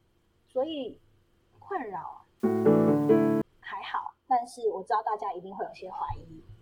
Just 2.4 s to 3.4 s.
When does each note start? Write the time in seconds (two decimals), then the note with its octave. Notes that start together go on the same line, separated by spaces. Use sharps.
2.43 A2 F#4
2.65 E3 A3 D4 A4
2.88 D3
3.09 A3 E4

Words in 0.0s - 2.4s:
所以困扰